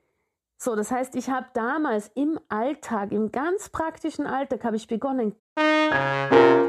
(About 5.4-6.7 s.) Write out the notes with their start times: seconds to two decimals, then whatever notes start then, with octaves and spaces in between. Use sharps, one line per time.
5.57 D#4
5.92 C#3 G#6
6.31 C3 C#4 F4 A#4